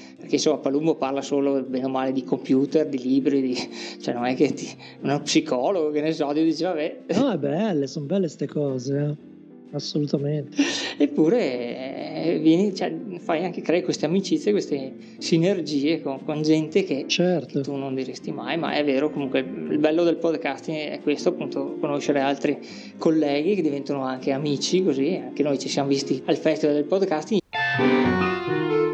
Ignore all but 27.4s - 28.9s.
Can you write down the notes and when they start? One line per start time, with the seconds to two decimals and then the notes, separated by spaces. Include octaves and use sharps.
27.55 C3 F5 A5
27.79 G#3 B3 C4 D4 G4 A4
28.04 F#2 F#4
28.21 F4 D#6 E7
28.47 D#3 F#4
28.69 A4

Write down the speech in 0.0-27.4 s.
perché insomma Palumbo parla solo bene o male di computer, di libri, di, cioè non è che ti, uno psicologo che ne so, ti dici vabbè. No è belle, sono belle queste cose. Eh assolutamente. Eppure eh, vieni, cioè, fai anche, crei queste amicizie, queste sinergie con, con gente che, certo. tu non diresti mai, ma è vero, comunque il bello del podcasting è questo, appunto, conoscere altri colleghi che diventano anche amici, così anche noi ci siamo visti al festival del podcasting,